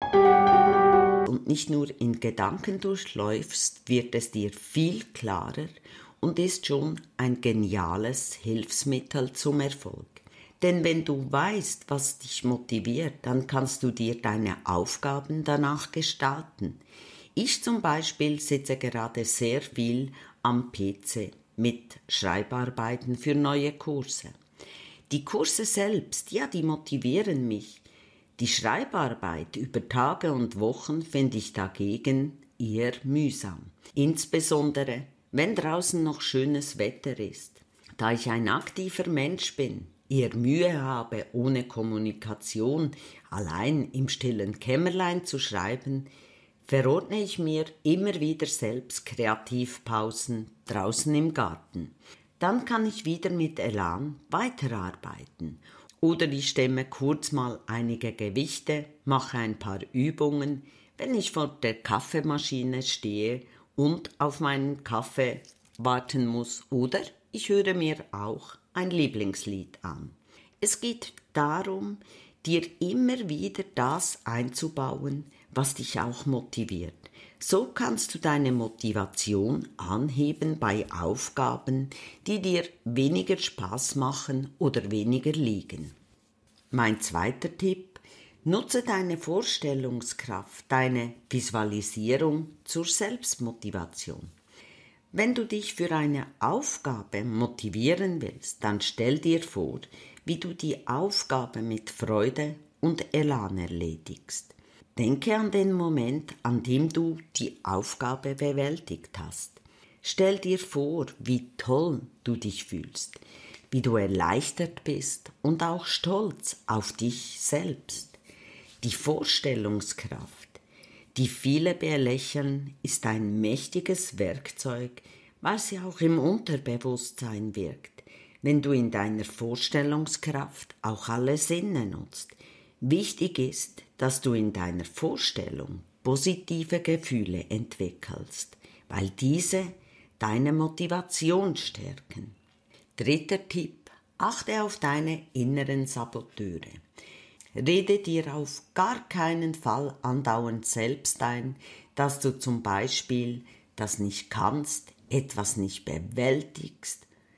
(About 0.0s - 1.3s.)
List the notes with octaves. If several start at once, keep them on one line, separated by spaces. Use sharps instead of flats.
G#5
G3 G4 G5
F#5
G4 G5
G3
G5
F#4 F#5
G3
G4 G5
G3 F#4 F#5